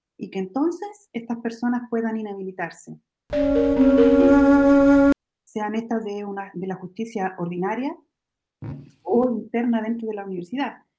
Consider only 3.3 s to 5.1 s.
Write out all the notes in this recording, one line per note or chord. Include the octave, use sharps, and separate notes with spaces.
C#4 D5
A#4
C4 C#4
A#4
F4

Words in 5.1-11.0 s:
sean estas de, una, de la justicia ordinaria o interna dentro de la universidad.